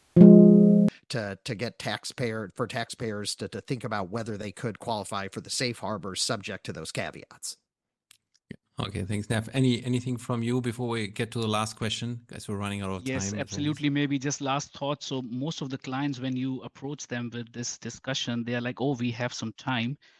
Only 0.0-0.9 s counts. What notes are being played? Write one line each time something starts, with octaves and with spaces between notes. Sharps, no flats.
F3 G#3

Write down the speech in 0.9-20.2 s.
to to get taxpayer for taxpayers to, to think about whether they could qualify for the safe harbor subject to those caveats Okay, thanks, Nav. Any anything from you before we get to the last question? Guys, we're running out of yes, time. Yes, absolutely. Maybe just last thought. So most of the clients, when you approach them with this discussion, they are like, "Oh, we have some time,"